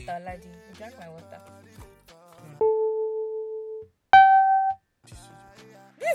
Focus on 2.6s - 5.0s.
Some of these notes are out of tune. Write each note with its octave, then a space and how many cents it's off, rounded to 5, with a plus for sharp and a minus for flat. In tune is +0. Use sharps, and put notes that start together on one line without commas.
A4 -10
G5 -25